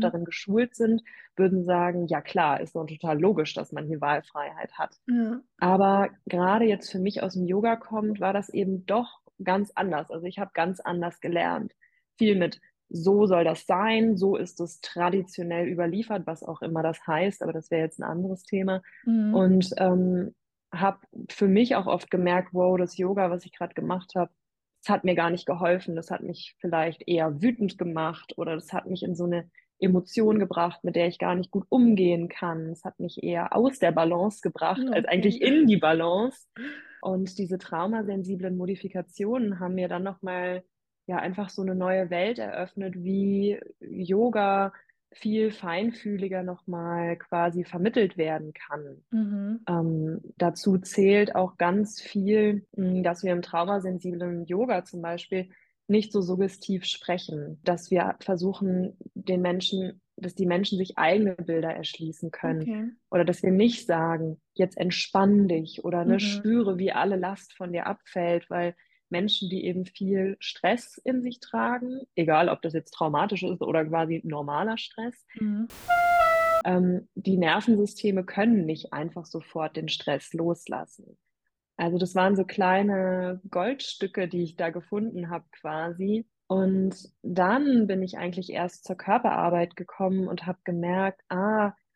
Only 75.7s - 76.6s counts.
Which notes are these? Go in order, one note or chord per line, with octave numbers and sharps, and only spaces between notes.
F5
E5